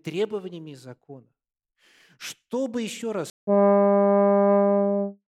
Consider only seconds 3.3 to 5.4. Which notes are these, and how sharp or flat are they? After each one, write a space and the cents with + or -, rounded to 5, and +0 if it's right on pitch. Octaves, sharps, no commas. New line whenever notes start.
G3 +40